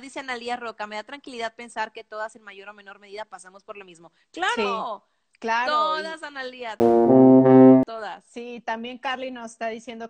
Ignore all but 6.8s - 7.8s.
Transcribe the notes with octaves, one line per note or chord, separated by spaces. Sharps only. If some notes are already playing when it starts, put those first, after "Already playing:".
Already playing: A#2
C3
C3